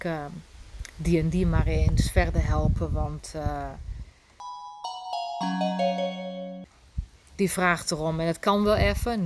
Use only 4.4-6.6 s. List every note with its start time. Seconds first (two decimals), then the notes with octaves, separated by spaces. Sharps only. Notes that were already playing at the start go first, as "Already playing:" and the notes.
Already playing: G#5 B5
4.84 F#5 A#5
5.13 F5 G#5
5.41 F#3 C#4 F#5 A#5
5.61 D#5 F#5
5.79 C#5 F5
5.98 C#5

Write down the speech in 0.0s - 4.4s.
Uh, die en die maar eens verder helpen, want uh,